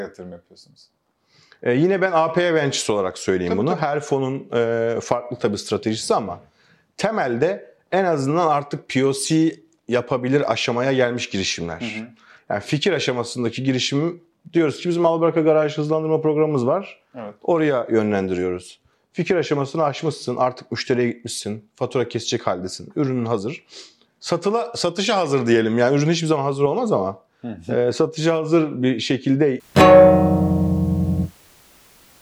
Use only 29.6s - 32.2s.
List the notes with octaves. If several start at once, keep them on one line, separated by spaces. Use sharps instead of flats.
C2 F2 D#3 F#3 C#5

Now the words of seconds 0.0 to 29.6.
yatırım yapıyorsunuz? Ee, yine ben AP Ventures olarak söyleyeyim Tabii, bunu. tabii. Her fonun e, farklı tabii stratejisi ama temelde en azından artık POC yapabilir aşamaya gelmiş girişimler. Hı hı. Yani fikir aşamasındaki girişim diyoruz ki bizim Albarka Garaj hızlandırma programımız var. Evet. Oraya yönlendiriyoruz. Fikir aşamasını aşmışsın, artık müşteriye gitmişsin, fatura kesecek haldesin, ürünün hazır. Satıla, satışa hazır diyelim yani ürün hiçbir zaman hazır olmaz ama e, satışa hazır bir şekilde